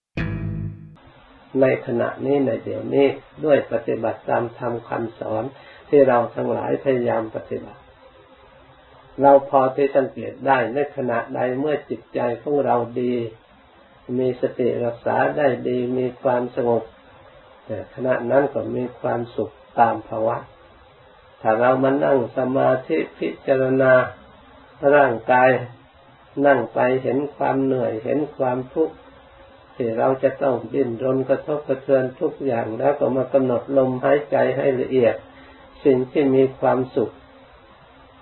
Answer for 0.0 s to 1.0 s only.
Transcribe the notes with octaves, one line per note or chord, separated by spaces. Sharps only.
G#1 G2 E3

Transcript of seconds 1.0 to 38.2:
ในขณะนี้ในเดี๋ยวนี้ด้วยปฏิบัติตามธรรมคำสอนที่เราทั้งหลายพยายามปฏิบัติเราพอที่สังเกตได้ในขณะใดเมื่อจิตใจของเราดีมีสติรักษาได้ดี มีความสงบแต่ขณะนั้นก็มีความสุขตามภาวะถ้าเรามานั่งสมาธิพิจารณาร่างกายนั่งไปเห็นความเหนื่อยเห็นความทุกข์ที่เราจะต้องดิ้นรนกระทบกระเทือนทุกอย่างแล้วก็มากำหนดลมหายใจให้ละเอียดสิ่งที่มีความสุข